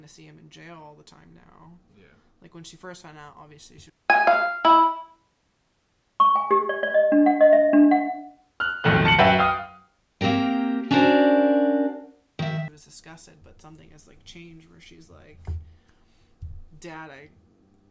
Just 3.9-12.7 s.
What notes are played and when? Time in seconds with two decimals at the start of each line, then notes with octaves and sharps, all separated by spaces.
4.10 G#5
4.27 F5
4.65 E4
6.20 C#6
6.36 G#5
6.51 G4
6.69 D5
6.83 D5
6.94 D#5
7.12 D4
7.26 F#5
7.41 D#5
7.53 E5
7.73 D4
7.91 F#5
8.60 F6 F#6
8.84 B1 F2 D#3 A3 F#6
9.05 A5 C#7 F#7
9.19 F#2 B4 E5 F#5 G5
9.39 F5 G5 D#6 F6
10.21 A#3 C4 G4 A#4 G5
10.91 C#4 D4 F#4 A#4 C5 D5
12.39 D#3 E5